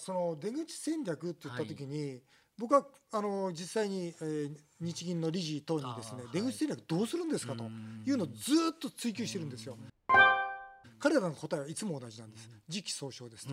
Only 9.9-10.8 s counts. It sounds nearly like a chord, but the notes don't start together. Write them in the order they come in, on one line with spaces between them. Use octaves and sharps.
C6 G5 D6